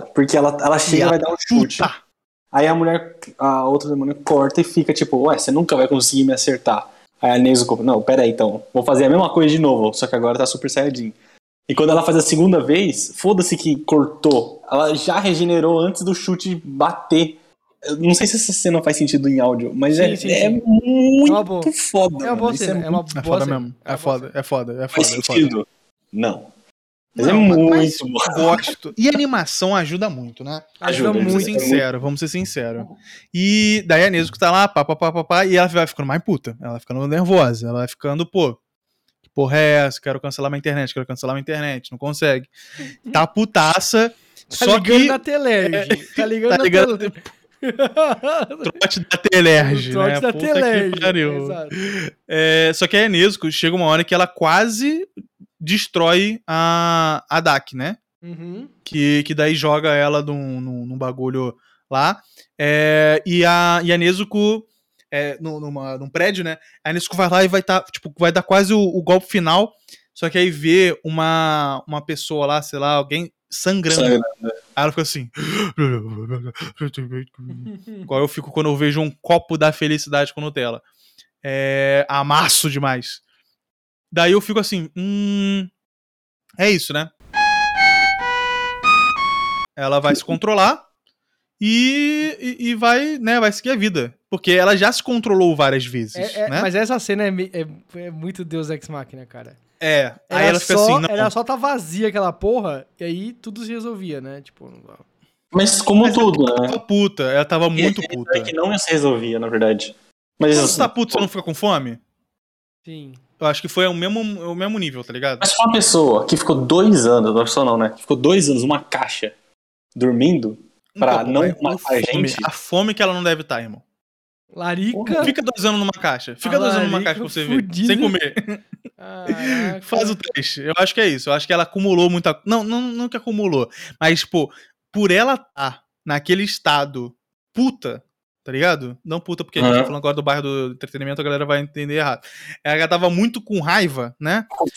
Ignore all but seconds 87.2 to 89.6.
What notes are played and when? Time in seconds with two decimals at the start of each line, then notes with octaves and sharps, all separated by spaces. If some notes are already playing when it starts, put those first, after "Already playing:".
87.36 G#5
87.76 G5 C#7
88.20 B4
88.84 D#6
89.19 C#6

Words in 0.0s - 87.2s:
Porque ela, ela chega e vai dar um chute. Puta! Aí a mulher, a outra demônio corta e fica tipo, ué, você nunca vai conseguir me acertar. Aí a Nezuko, não, pera aí então, vou fazer a mesma coisa de novo, só que agora tá Super Saiyajin. E quando ela faz a segunda vez, foda-se que cortou, ela já regenerou antes do chute bater. Eu não sei se essa cena faz sentido em áudio, mas Sim, é, sim, é sim. muito É foda. É uma boa cena, é uma É boa foda cena. mesmo. É É foda, é foda, é Faz foda. é foda. sentido? Não. Mas é Não, muito mas gosto. E a animação ajuda muito, né? Ajuda Ajuda, Vamos muito. ser sinceros, vamos ser sinceros. E daí a Nezuko tá lá, pá, pá, pá, pá, pá, e ela vai ficando mais puta. Ela vai ficando nervosa. Ela vai ficando, pô, porra é essa? Quero cancelar minha internet, quero cancelar minha internet. Não consegue. Tá putaça. Tá só ligando que. na Telerge. Tá ligando Tá na ligando. Telerge. Trote da Telerge, Trote né? da Puta Telerge. É, só que a Nezuko chega uma hora que ela quase destrói a, a Dak, né? Uhum. que, que daí joga ela num, num, num bagulho lá. É, e, a, e a Nezuko, é, nu- numa, num prédio, né? A Nezuko vai lá e vai, tá, tipo, vai dar quase o, o golpe final. Só que aí vê uma, uma pessoa lá, sei lá, alguém sangrando. Sangrando, Aí ela fica assim. Igual eu fico quando eu vejo um copo da felicidade com Nutella. É, amasso demais. Daí eu fico assim, hum, é isso, né?